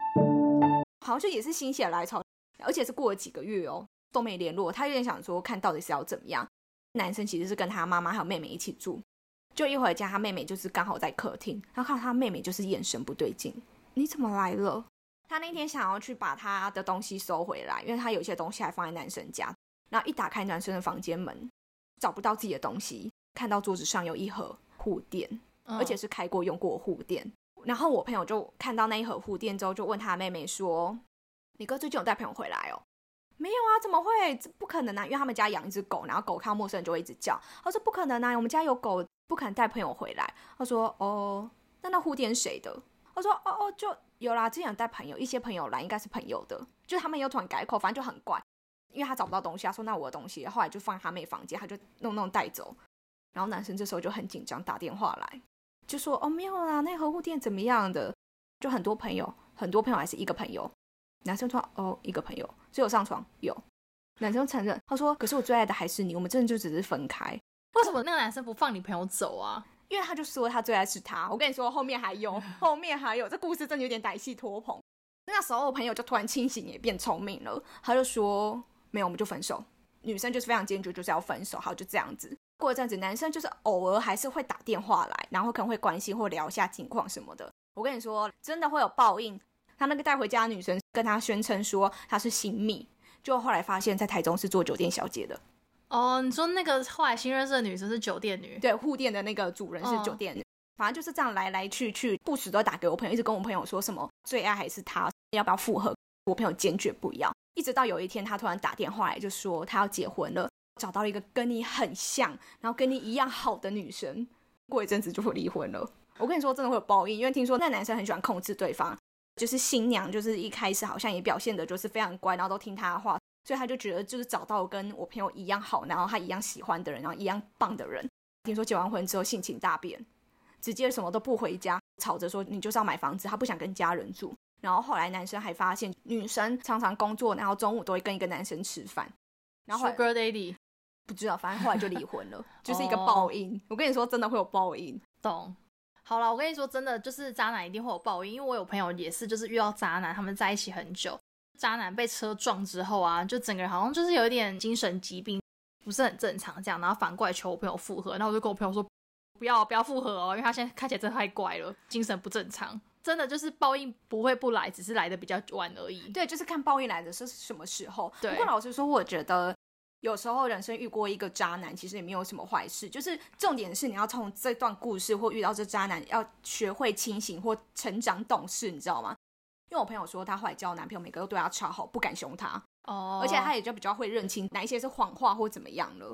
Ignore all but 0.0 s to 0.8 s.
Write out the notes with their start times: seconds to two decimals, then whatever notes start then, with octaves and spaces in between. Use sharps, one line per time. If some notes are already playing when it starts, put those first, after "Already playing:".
Already playing: A5
0.16 D3 A3 D4
0.62 A5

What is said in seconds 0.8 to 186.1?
好像就也是心血来潮，而且是过了几个月哦都没联络，他有点想说看到底是要怎么样。男生其实是跟他妈妈还有妹妹一起住。就一回家，他妹妹就是刚好在客厅，然后看到他妹妹就是眼神不对劲，你怎么来了？他那天想要去把他的东西收回来，因为他有些东西还放在男生家。然后一打开男生的房间门，找不到自己的东西，看到桌子上有一盒护垫，而且是开过用过护垫。然后我朋友就看到那一盒护垫之后，就问他妹妹说：“你哥最近有带朋友回来哦？”没有啊，怎么会？这不可能啊！因为他们家养一只狗，然后狗看到陌生人就会一直叫。他说：“不可能啊，我们家有狗。”不肯带朋友回来。他说：“哦，那那护垫谁的？”他说：“哦哦，就有啦，之前带朋友，一些朋友来，应该是朋友的。就他们又突然改口，反正就很怪。因为他找不到东西，他说那我的东西，后来就放他妹房间，他就弄弄带走。然后男生这时候就很紧张，打电话来，就说：哦，没有啦，那盒护垫怎么样的？就很多朋友，很多朋友还是一个朋友。男生说：哦，一个朋友，所以有上床有。男生承认，他说：可是我最爱的还是你，我们真的就只是分开。”为什么那个男生不放你朋友走啊？因为他就说他最爱是他。我跟你说，后面还有， 后面还有，这故事真的有点歹戏拖棚。那时候我朋友就突然清醒，也变聪明了。他就说：“没有，我们就分手。”女生就是非常坚决，就是要分手。好，就这样子。过一阵子，男生就是偶尔还是会打电话来，然后可能会关心或聊一下情况什么的。我跟你说，真的会有报应。他那个带回家的女生跟他宣称说他是新密，就后来发现，在台中是做酒店小姐的。哦，你说那个后来新认识的女生是酒店女，对，护店的那个主人是酒店女，反正就是这样来来去去，不时都打给我朋友，一直跟我朋友说什么最爱还是他，要不要复合？我朋友坚决不要，一直到有一天他突然打电话来，就说他要结婚了，找到了一个跟你很像，然后跟你一样好的女生，过一阵子就会离婚了。我跟你说，真的会有报应，因为听说那男生很喜欢控制对方，就是新娘，就是一开始好像也表现的就是非常乖，然后都听他的话。所以他就觉得就是找到跟我朋友一样好，然后他一样喜欢的人，然后一样棒的人。听说结完婚之后性情大变，直接什么都不回家，吵着说你就是要买房子，他不想跟家人住。然后后来男生还发现女生常常工作，然后中午都会跟一个男生吃饭。然后 Sugar Daddy 不知道，反正后来就离婚了， 就是一个报应。我跟你说，真的会有报应。懂。好了，我跟你说，真的就是渣男一定会有报应，因为我有朋友也是，就是遇到渣男，他们在一起很久，渣男被车撞之后啊，就整个人好像就是有一点精神疾病，不是很正常这样，然后反过来求我朋友复合，然后我就跟我朋友说，不要不要复合哦，因为他现在看起来真的太怪了，精神不正常，真的就是报应不会不来，只是来的比较晚而已。对，就是看报应来的是什么时候。对不过老实说，我觉得有时候人生遇过一个渣男，其实也没有什么坏事。就是重点是你要从这段故事或遇到这渣男，要学会清醒或成长懂事，你知道吗？因为我朋友说，她后来交男朋友，每个都对她超好，不敢凶她，哦而且她也就比较会认清哪一些是谎话或怎么样了。